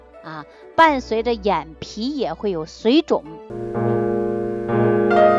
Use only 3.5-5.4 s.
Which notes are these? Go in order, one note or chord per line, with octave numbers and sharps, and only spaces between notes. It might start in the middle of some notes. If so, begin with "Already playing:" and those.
Already playing: A#2 G#3
A#2 G#3
A#2 G#3
F5
D#5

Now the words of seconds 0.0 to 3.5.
啊，伴随着眼皮也会有水肿，